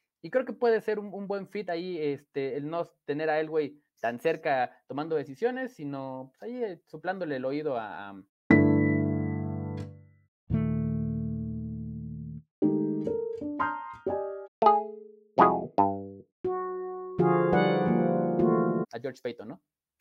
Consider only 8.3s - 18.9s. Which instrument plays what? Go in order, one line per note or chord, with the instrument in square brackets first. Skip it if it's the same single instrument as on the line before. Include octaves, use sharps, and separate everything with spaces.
[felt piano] G2 D3 A3 E4 B6
[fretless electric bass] D#2 A#2 D#3 A3
[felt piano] D#3 G#3 A3 D#4 G4
A4 A#4
D4
A5 A#5 C6 D#6 F6 G6
G4 D5 D#5 G#5
[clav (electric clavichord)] A3 G#4
C2 F2 G#3 E4 F#4 G#4
G2
[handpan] F#4
D3 F3 F4 F#4 G#4 F5
F3 G3 D#4 B4 D5 F#5
F3 A#3
E3 A3 A#3 F4 F#4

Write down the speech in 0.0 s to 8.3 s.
y creo que puede ser un, buen fit ahí, este, el no tener a Elway tan cerca tomando decisiones, sino pues, ahí soplándole el oído a,